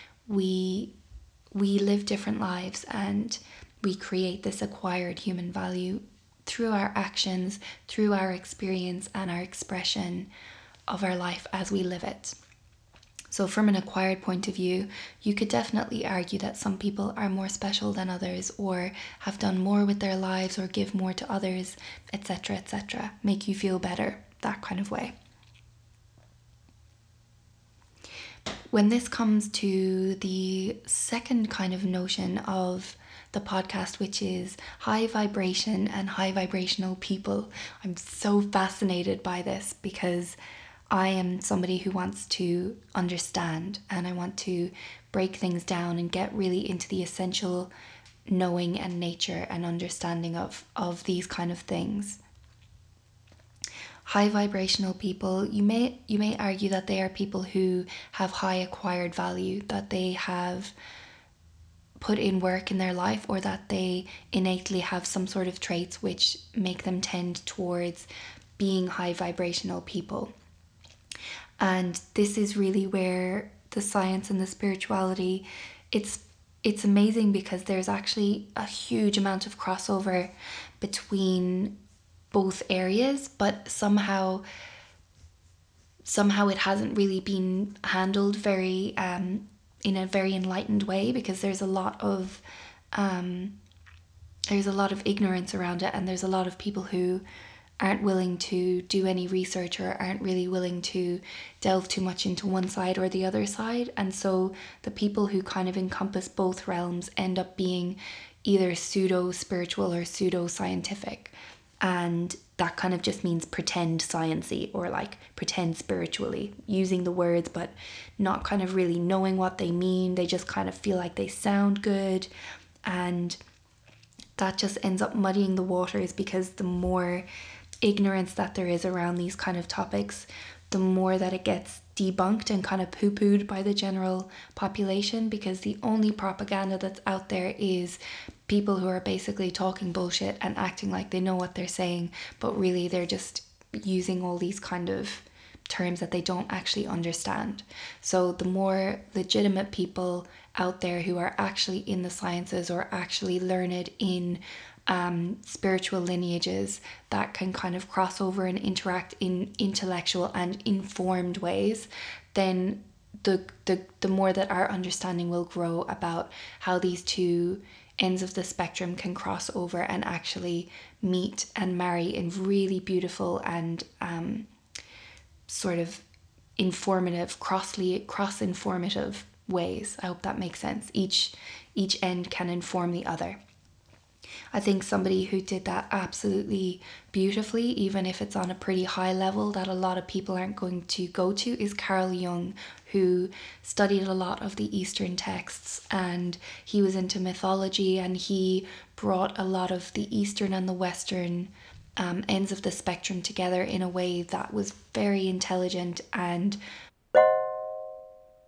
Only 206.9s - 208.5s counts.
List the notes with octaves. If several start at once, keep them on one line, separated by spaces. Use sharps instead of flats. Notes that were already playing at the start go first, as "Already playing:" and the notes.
C5 D#5 F#5 C6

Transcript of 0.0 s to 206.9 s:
we we live different lives and we create this acquired human value through our actions, through our experience and our expression of our life as we live it. So, from an acquired point of view, you could definitely argue that some people are more special than others, or have done more with their lives, or give more to others, etc., etc., make you feel better, that kind of way. When this comes to the second kind of notion of the podcast, which is high vibration and high vibrational people, I'm so fascinated by this because I am somebody who wants to understand and I want to break things down and get really into the essential knowing and nature and understanding of, of these kind of things. High vibrational people, you may you may argue that they are people who have high acquired value, that they have put in work in their life or that they innately have some sort of traits which make them tend towards being high vibrational people. And this is really where the science and the spirituality it's it's amazing because there's actually a huge amount of crossover between both areas, but somehow somehow it hasn't really been handled very um, in a very enlightened way because there's a lot of um, there's a lot of ignorance around it, and there's a lot of people who aren't willing to do any research or aren't really willing to delve too much into one side or the other side. And so the people who kind of encompass both realms end up being either pseudo spiritual or pseudo scientific. And that kind of just means pretend sciency or like pretend spiritually, using the words but not kind of really knowing what they mean. They just kind of feel like they sound good. And that just ends up muddying the waters because the more ignorance that there is around these kind of topics, the more that it gets debunked and kind of poo pooed by the general population because the only propaganda that's out there is people who are basically talking bullshit and acting like they know what they're saying, but really they're just using all these kind of terms that they don't actually understand. So the more legitimate people out there who are actually in the sciences or actually learned in um, spiritual lineages that can kind of cross over and interact in intellectual and informed ways, then the, the, the more that our understanding will grow about how these two ends of the spectrum can cross over and actually meet and marry in really beautiful and um, sort of informative, crossly cross informative ways. I hope that makes sense. Each each end can inform the other. I think somebody who did that absolutely beautifully, even if it's on a pretty high level that a lot of people aren't going to go to, is Carl Jung, who studied a lot of the Eastern texts and he was into mythology and he brought a lot of the Eastern and the Western um, ends of the spectrum together in a way that was very intelligent and